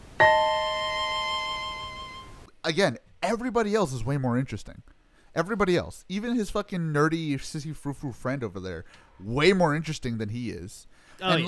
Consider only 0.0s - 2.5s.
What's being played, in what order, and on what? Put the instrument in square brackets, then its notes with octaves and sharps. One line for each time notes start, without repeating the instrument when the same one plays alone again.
[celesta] D#5 [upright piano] A5 A#6 [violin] C6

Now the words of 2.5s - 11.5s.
again, everybody else is way more interesting. Everybody else, even his fucking nerdy sissy frou frou friend over there, way more interesting than he is. Oh, and yeah.